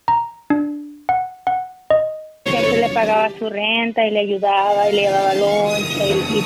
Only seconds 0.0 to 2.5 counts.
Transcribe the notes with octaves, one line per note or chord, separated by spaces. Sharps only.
A#5
D4
F#5
F#5
D#5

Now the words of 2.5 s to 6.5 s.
siempre le pagaba su renta y le ayudaba y le llevaba lonche y, y